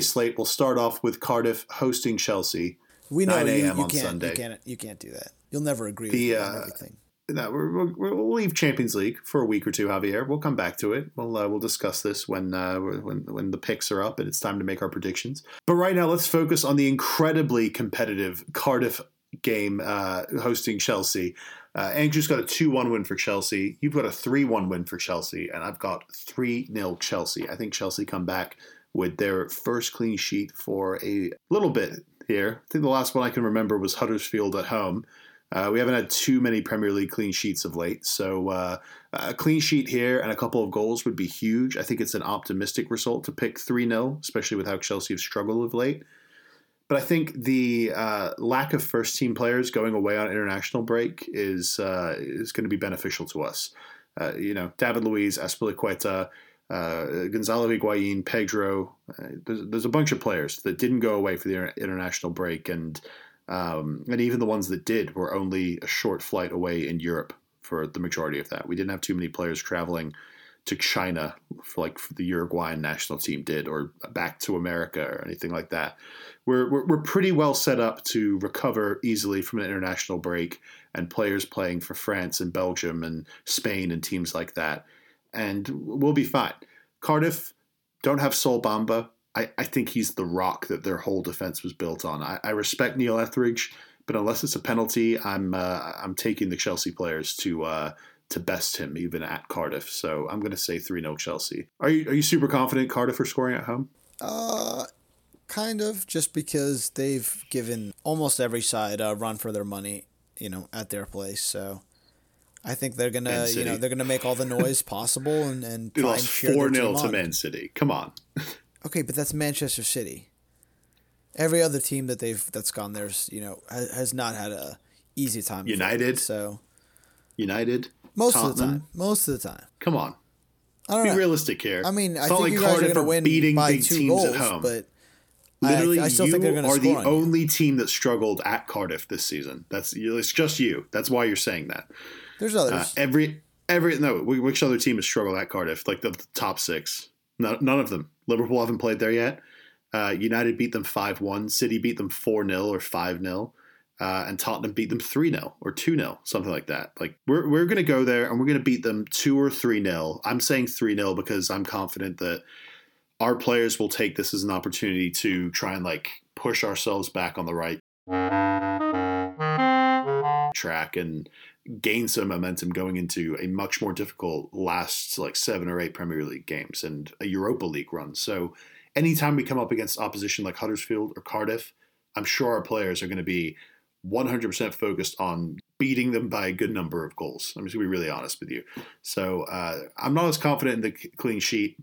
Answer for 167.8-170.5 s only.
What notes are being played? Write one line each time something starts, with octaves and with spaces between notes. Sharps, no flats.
F#2
G2
G2
D#4
F#2
D#3
C4
C#3
D3